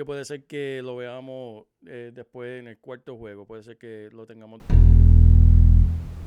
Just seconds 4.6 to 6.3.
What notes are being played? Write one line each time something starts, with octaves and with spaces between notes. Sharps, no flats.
E1 E2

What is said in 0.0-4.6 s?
puede ser que lo veamos eh, después en el cuarto juego, puede ser que lo tengamos